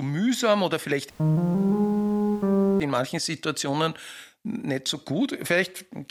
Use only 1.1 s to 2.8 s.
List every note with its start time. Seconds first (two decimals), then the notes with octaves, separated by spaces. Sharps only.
1.20 D#3
1.37 F3
1.54 G3
1.72 G#3
2.42 G3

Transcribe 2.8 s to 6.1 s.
in manchen Situationen nicht so gut? Vielleicht